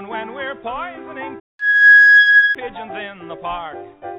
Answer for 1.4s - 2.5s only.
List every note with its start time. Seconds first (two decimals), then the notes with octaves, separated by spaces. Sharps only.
1.62 G#6